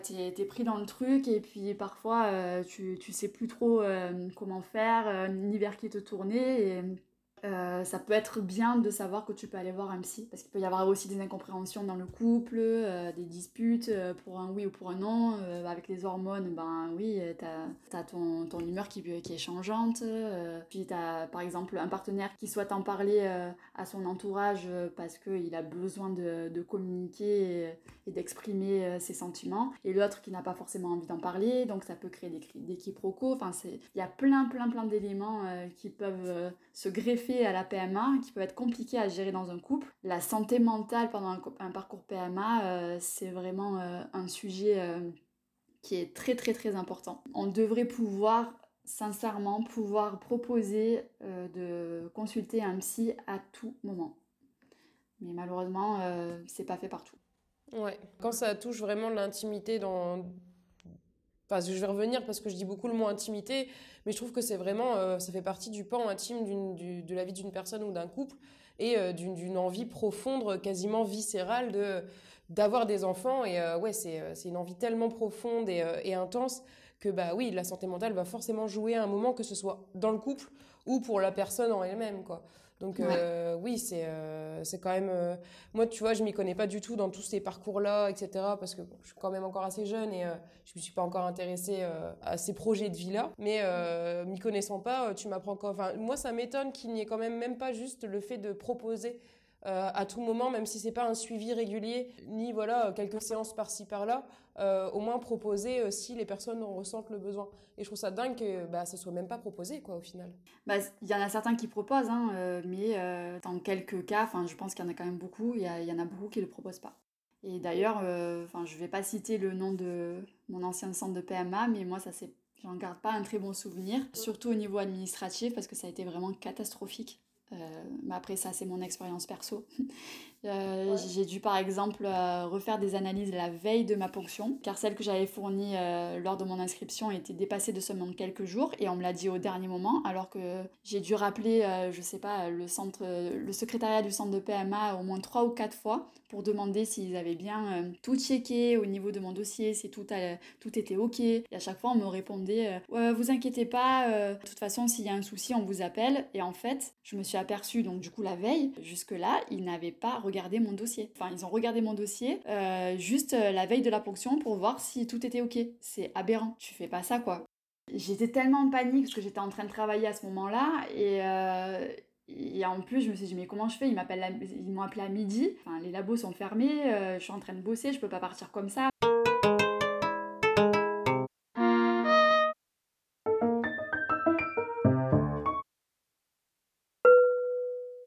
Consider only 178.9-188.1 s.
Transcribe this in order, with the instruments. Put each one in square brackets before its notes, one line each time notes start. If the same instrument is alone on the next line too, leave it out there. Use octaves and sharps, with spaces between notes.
[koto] A#3
B4
G#3
C5
D5
E4
A4
G#3
E4
C3
[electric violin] A#3 F4
D#5
[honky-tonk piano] A4
A#3
A6
D#5
G6
E6
E4
D7
A#4
C3
D2
C#6
[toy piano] B4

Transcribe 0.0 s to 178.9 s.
Tu es, pris dans le truc et puis parfois euh, tu, tu sais plus trop euh, comment faire, euh, ni vers qui te tourner. Et euh, ça peut être bien de savoir que tu peux aller voir un psy, parce qu'il peut y avoir aussi des incompréhensions dans le couple, euh, des disputes euh, pour un oui ou pour un non. avec les hormones, ben oui, t'as as ton, ton humeur qui, qui est changeante. puis t'as par exemple un partenaire qui souhaite en parler à son entourage parce qu'il a besoin de, de communiquer et, d'exprimer ses sentiments, et l'autre qui n'a pas forcément envie d'en parler, donc ça peut créer des, des quiproquos. Enfin, il y a plein, plein, plein d'éléments qui peuvent se greffer à la PMA qui peut être compliqué à gérer dans un couple. La santé mentale pendant un, parcours PMA, euh, c'est vraiment euh, un sujet euh, qui est très très très important. On devrait pouvoir sincèrement pouvoir proposer de consulter un psy à tout moment. Mais malheureusement, c'est pas fait partout. Ouais, quand ça touche vraiment l'intimité dans Je vais revenir parce que je dis beaucoup le mot intimité, mais je trouve que c'est vraiment, euh, ça fait partie du pan intime de la vie d'une personne ou d'un couple et euh, d'une envie profonde, quasiment viscérale de d'avoir des enfants. Et euh, ouais, c'est une envie tellement profonde et, et, intense que bah oui, la santé mentale va forcément jouer à un moment, que ce soit dans le couple ou pour la personne en elle-même, quoi. Donc euh, oui, c'est euh, c'est quand même euh, moi tu vois, je m'y connais pas du tout dans tous ces parcours-là, etc. Parce que je suis quand même encore assez jeune et je me suis pas encore intéressée à ces projets de vie-là. Mais m'y connaissant pas, tu m'apprends encore. Enfin moi, ça m'étonne qu'il n'y ait quand même même pas juste le fait de proposer euh, à tout moment, même si c'est pas un suivi régulier, ni voilà quelques séances par-ci par-là, euh, au moins proposer euh, si les personnes en ressentent le besoin. Et je trouve ça dingue que bah, ça soit même pas proposé quoi au final. Bah, il y en a certains qui proposent, hein, mais dans quelques cas, enfin je pense qu'il y en a quand même beaucoup, il y, en a beaucoup qui le proposent pas. Et d'ailleurs, enfin je vais pas citer le nom de mon ancien centre de PMA, mais moi ça c'est J'en garde pas un très bon souvenir, surtout au niveau administratif, parce que ça a été vraiment catastrophique. Euh, mais après, ça, c'est mon expérience perso. Euh, j'ai dû par exemple euh, refaire des analyses la veille de ma ponction, car celle que j'avais fournie lors de mon inscription était dépassée de seulement quelques jours, et on me l'a dit au dernier moment, alors que j'ai dû rappeler, je sais pas, le, centre, le secrétariat du centre de PMA au moins trois ou quatre fois pour demander s'ils avaient bien tout checké au niveau de mon dossier, si tout, tout était ok. Et à chaque fois, on me répondait Vous inquiétez pas, de toute façon, s'il y a un souci, on vous appelle. Et en fait, je me suis aperçue, donc du coup, la veille, jusque-là, ils n'avaient pas regardé mon dossier. Enfin, ils ont regardé mon dossier euh, juste euh, la veille de la ponction pour voir si tout était ok. C'est aberrant. Tu fais pas ça, quoi. J'étais tellement en panique parce que j'étais en train de travailler à ce moment-là et, euh, en plus, je me suis dit, mais comment je fais? Ils m'ont appelé à midi. Enfin, les labos sont fermés. je suis en train de bosser. Je peux pas partir comme ça.